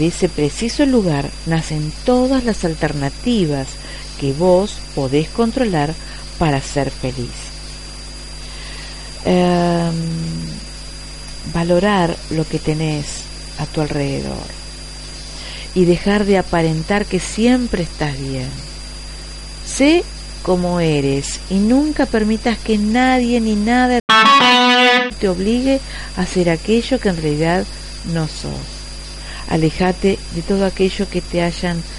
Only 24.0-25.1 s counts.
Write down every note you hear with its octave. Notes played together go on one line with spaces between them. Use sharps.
A3
C#4
B3